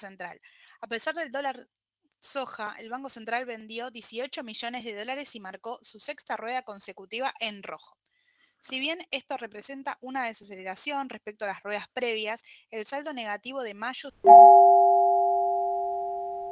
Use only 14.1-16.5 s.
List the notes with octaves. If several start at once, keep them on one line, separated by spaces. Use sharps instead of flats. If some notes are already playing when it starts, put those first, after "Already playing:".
G4 F5 G#5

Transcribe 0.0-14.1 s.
Central. A pesar del dólar soja, el Banco Central vendió 18 millones de dólares y marcó su sexta rueda consecutiva en rojo. Si bien esto representa una desaceleración respecto a las ruedas previas, el saldo negativo de mayo